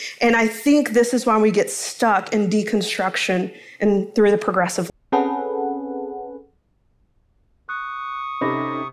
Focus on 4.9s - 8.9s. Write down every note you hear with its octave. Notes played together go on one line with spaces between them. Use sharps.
C4 C#4 G#4 A4 B4 F#5
C#6 D#6 F#6
C3 C#4 D#4 A4 B5 D6 A#6